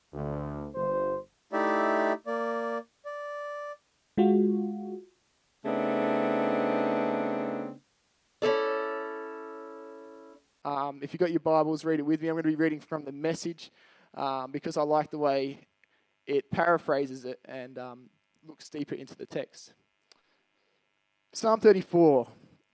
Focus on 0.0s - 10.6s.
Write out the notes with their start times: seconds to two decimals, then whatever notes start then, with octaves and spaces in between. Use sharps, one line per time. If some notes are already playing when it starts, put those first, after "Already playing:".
0.14 D2
0.75 G1 C5
1.53 A3 D#4 E4 G4 D5 E5
2.27 A#3 D5
3.05 D5
4.18 G#3 F4 F#4
5.66 C#3 A3 B3 C4 D4 D#4
8.42 C#4 E4 A4 D5